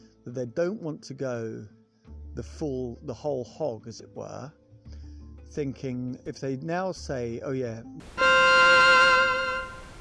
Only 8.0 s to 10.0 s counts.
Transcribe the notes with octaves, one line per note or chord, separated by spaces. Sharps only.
C5 F6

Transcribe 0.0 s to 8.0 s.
that they don't want to go the full, the whole hog, as it were. Thinking if they now say, oh yeah,